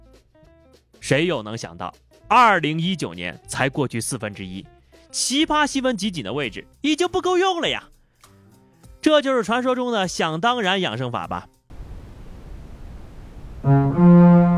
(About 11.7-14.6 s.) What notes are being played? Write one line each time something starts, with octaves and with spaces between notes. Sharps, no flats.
C#3
F3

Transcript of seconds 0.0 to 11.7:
谁又能想到，二零一九年才过去四分之一，奇葩新闻集锦的位置已经不够用了呀！这就是传说中的想当然养生法吧？